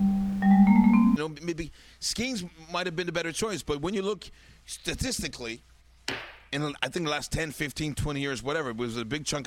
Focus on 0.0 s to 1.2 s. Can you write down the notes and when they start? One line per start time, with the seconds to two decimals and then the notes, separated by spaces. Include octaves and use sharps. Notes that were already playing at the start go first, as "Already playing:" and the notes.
Already playing: G3
0.42 G3
0.51 G#3
0.67 A#3
0.76 A3
0.84 A#3
0.94 C4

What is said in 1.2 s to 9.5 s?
know, maybe Skenes might have been the better choice. But when you look statistically, in I think the last 10, 15, 20 years, whatever, it was a big chunk